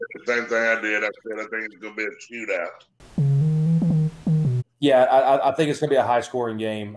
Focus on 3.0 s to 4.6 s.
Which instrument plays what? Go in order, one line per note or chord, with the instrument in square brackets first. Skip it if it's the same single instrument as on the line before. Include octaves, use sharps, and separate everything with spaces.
[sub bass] C#3
D#3
E3
E3
D#3
D#3
B2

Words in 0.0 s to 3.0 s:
the, same thing I did. I said I think it's going to be a shootout.